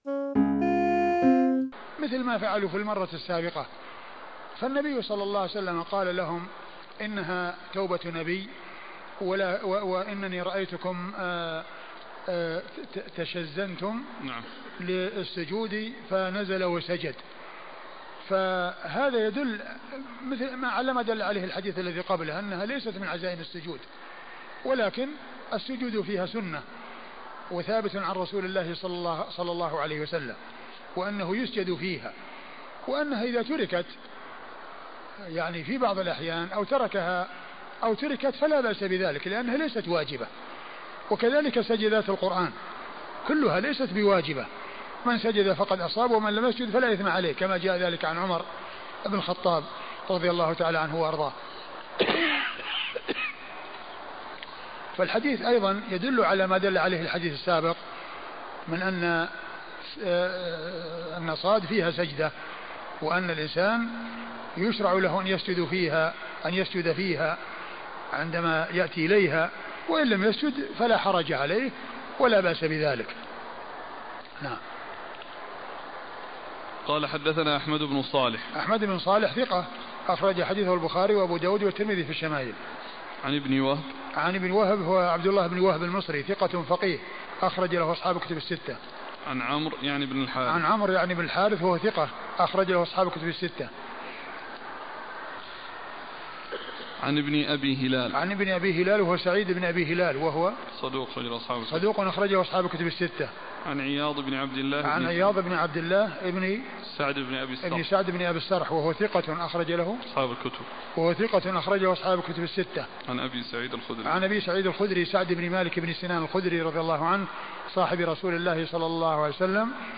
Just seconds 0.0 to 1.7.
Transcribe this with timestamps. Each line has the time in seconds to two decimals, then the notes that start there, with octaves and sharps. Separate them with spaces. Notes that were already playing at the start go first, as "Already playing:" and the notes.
0.07 C#4
0.35 C#2 G#4
0.62 F4
1.22 C4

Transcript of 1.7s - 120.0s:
مثل ما فعلوا في المرة السابقة. فالنبي صلى الله عليه وسلم قال لهم إنها توبة نبي ولا وإنني رأيتكم آآ آآ تشزنتم نعم. للسجود فنزل وسجد. فهذا يدل مثل ما على ما دل عليه الحديث الذي قبله أنها ليست من عزائم السجود ولكن السجود فيها سنة. وثابت عن رسول الله صلى الله, صلى الله عليه وسلم وأنه يسجد فيها وأنها إذا تركت يعني في بعض الأحيان أو تركها أو تركت فلا بأس بذلك لأنها ليست واجبة. وكذلك سجدات القرآن كلها ليست بواجبة. من سجد فقد أصاب ومن لم يسجد فلا إثم عليه كما جاء ذلك عن عمر بن الخطاب رضي الله تعالى عنه وأرضاه. فالحديث أيضا يدل على ما دل عليه الحديث السابق من أن آه، أن صاد فيها سجدة وأن الإنسان يشرع له أن يسجد فيها أن يسجد فيها عندما يأتي إليها وإن لم يسجد فلا حرج عليه ولا بأس بذلك. نعم. قال حدثنا أحمد بن صالح. أحمد بن صالح ثقة أخرج حديثه البخاري وأبو داود والترمذي في الشمائل. عن ابن وهب. عن ابن وهب هو عبد الله بن وهب المصري ثقة فقيه أخرج له أصحاب الكتب الستة. عن عمرو يعني بن الحارث. عن عمرو يعني بن الحارث وهو ثقة أخرج له أصحاب الكتب الستة. عن ابن أبي هلال. عن ابن أبي هلال وهو سعيد بن أبي هلال وهو صدوق أخرجه أصحاب صدوق أخرجه أصحاب الكتب الستة. عن عياض بن عبد الله عن عياض بن عبد الله ابن سعد بن أبي السرح ابن سعد بن أبي السرح وهو ثقة أخرج له. أصحاب الكتب. وهو ثقة أخرجه أصحاب الكتب الستة. عن أبي سعيد الخدري. عن أبي سعيد الخدري سعد بن مالك بن سنان الخدري رضي الله عنه صاحب رسول الله صلى الله عليه وسلم